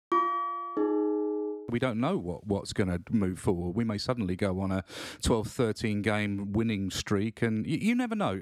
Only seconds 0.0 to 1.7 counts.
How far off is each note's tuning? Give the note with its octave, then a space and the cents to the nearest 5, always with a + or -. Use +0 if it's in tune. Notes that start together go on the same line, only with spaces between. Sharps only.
F4 +0 D6 -45
D#4 +0 G#4 +10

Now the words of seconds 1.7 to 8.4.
We don't know what, what's going to move forward. We may suddenly go on a 12, 13 game winning streak, and you, you never know.